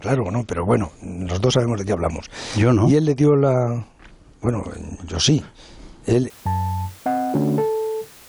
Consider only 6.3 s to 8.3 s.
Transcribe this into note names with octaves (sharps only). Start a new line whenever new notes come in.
F#2 A5
C4 D#5 F#5
D3 A3 C#4 D4 F#4
A4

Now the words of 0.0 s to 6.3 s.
claro, no, pero bueno, los dos sabemos de qué hablamos. Yo no. Y él le dio la, bueno, yo sí. Él,